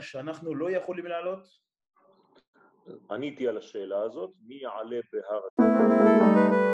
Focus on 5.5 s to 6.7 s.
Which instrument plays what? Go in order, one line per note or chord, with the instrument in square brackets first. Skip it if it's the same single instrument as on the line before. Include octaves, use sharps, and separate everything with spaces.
[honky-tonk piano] A3 B3 [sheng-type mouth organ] E4
[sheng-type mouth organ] C4
[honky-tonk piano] G#3 A#3
[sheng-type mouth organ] E4
[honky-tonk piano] G#3 A#3
[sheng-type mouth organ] A4
[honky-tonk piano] G#3
[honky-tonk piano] G3 A3 [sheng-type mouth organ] D#4
[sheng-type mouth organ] B4
B4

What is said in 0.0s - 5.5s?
שאנחנו לא יכולים לעלות? עניתי על השאלה הזאת, מי יעלה בהר